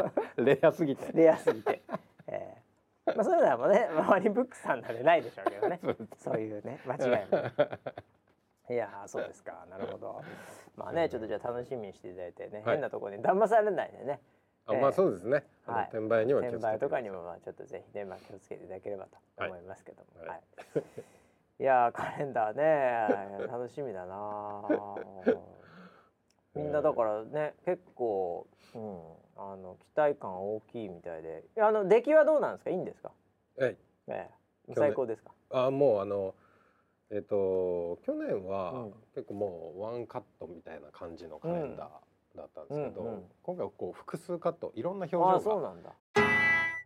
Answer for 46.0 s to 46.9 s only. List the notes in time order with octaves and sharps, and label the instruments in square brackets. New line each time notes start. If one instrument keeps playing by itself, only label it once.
[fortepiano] D#2 G#2 C#3 [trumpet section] E4 [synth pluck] G#4 [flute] B6